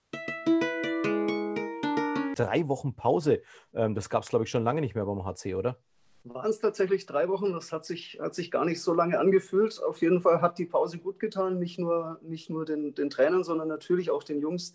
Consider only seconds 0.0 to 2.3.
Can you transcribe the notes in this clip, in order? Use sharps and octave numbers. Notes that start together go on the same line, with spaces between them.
E5
E5
E4
B4
D5
G#3
C#6
A#4
D4
A#4
C#4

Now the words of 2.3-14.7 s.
Drei Wochen Pause. Ähm, das gab es, glaube ich, schon lange nicht mehr beim HC, oder? Waren es tatsächlich drei Wochen? Das hat sich, hat sich gar nicht so lange angefühlt. Auf jeden Fall hat die Pause gut getan. Nicht nur, nicht nur den, den Trainern, sondern natürlich auch den Jungs.